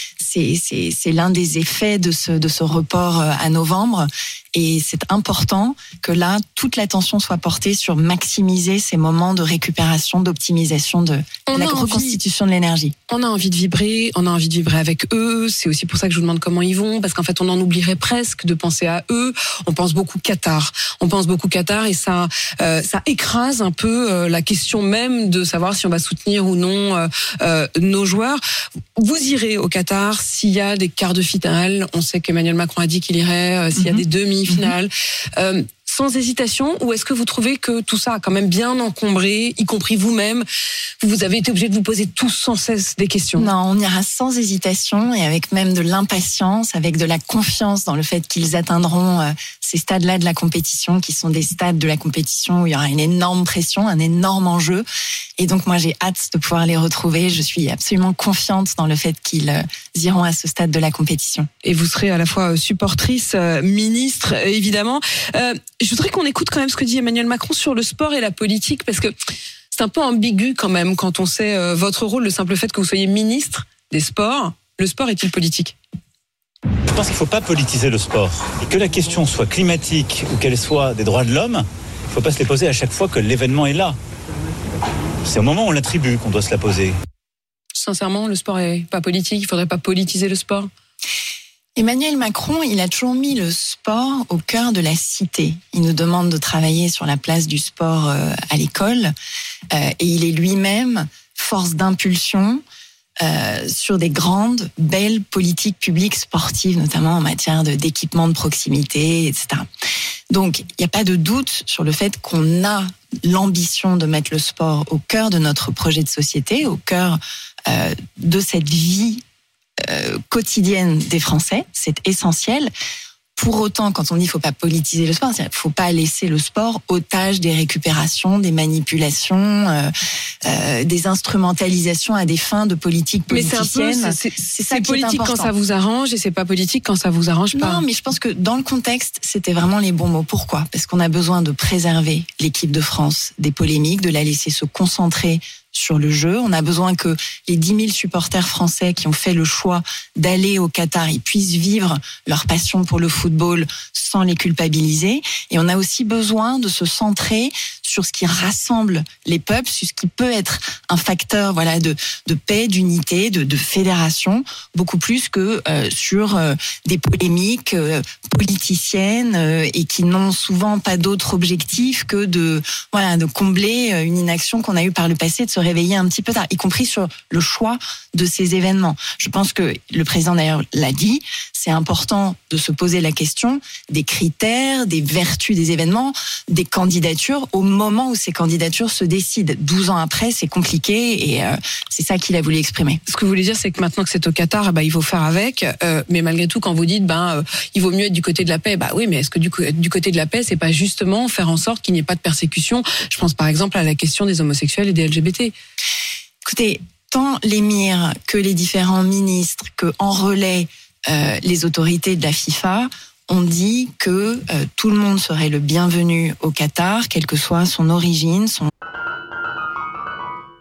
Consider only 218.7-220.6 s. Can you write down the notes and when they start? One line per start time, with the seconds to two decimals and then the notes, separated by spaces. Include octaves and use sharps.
218.82 E6 F#6
218.94 F6 G6
219.07 E6 F#6
219.32 F6 G6
219.44 E6 F#6
219.57 D#6 F6
219.76 C#6 D#6
219.94 D6 E6
220.07 E6 F#6
220.19 B5 C#6